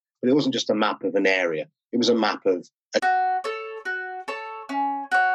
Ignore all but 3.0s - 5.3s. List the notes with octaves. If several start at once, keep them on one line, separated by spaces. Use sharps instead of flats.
F#4
A4 C#5
F#4
A4 C#5
C#4
F#4 C#5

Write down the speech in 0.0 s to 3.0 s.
But it wasn't just a map of an area, it was a map of a